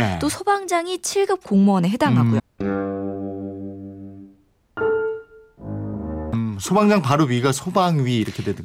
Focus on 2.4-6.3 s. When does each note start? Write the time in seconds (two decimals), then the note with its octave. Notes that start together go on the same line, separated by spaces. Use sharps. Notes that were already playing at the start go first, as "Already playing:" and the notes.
2.60 G2
4.77 A4 F6
5.60 G#1
5.96 D#2